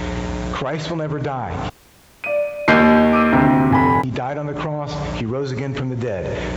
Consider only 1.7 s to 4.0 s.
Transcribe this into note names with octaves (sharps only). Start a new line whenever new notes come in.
D5 D#7
D#2 G6 C7
D6 E6 D#7
D2 C3
F1 G#5 B5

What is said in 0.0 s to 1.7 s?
Christ will never die.